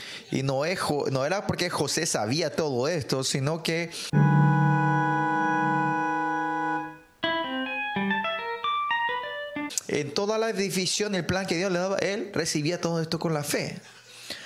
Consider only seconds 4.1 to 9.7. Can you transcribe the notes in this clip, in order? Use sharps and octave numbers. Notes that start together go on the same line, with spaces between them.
D3 D#3 F#3 G#3 B4 G#5
E4
C4
G#5
G3
A5
E5
A#4
D6
A#5
B4
D5
D4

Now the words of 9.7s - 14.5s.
en toda la división, el plan que Dios le daba, él recibía todo esto con la fe.